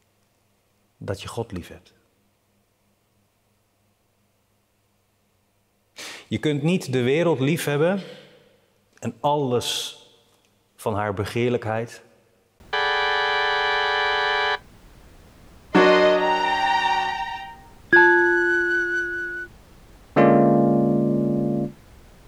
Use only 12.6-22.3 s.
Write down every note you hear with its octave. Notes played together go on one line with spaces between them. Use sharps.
G#4 A4 D5 F#5 G5 B5
F#3 D4 F#4 A#4 D#5 C6
G5 A#5
F4 A5 F#6 G#6
D3 G#3 A#3 C#4 F4 D5